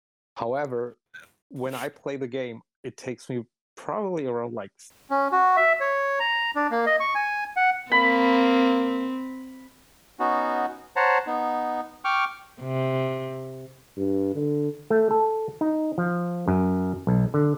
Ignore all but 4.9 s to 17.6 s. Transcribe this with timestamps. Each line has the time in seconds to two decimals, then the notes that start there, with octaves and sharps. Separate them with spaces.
5.11 C#4
5.32 F#4
5.57 E5
5.80 C#5
6.19 A#5
6.55 D4
6.71 A#3
6.86 D#5
7.00 C#6
7.15 G#5
7.57 F#5
7.92 A#3 C4 B5
10.19 B3 C#4 D#4 F#4
10.96 C5 C#5 F#5 A5 A#5
11.27 B3 D#4
12.05 G5 C#6 D6 F6
12.61 C3
13.97 G2
14.34 D3
14.90 A3
15.11 A4
15.61 D#4
15.98 F3
16.48 F#2
17.07 B1
17.34 D3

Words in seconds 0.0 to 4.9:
However, when I play the game, it takes me probably around like